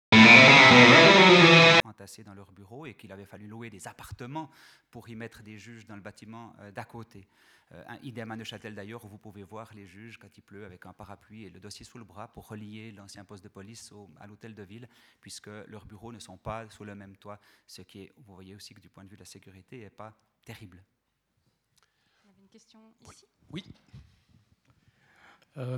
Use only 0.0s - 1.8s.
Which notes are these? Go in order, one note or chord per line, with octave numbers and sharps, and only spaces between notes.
A2
A#2
C3
C#3
C3
B2
A#2
E3
G3
F#3
F3
E3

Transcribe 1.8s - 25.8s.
entassés dans leur bureau et qu'il avait fallu louer des appartements pour y mettre des juges dans le bâtiment euh, d'à côté. Euh, un idem à Neuchâtel d'ailleurs, où vous pouvez voir les juges quand il pleut avec un parapluie et le dossier sous le bras pour relier l'ancien poste de police à l'hôtel de ville, puisque leurs bureaux ne sont pas sous le même toit, ce qui est, vous voyez aussi que du point de vue de la sécurité, n'est pas terrible. Il y avait une question ici Oui. Euh,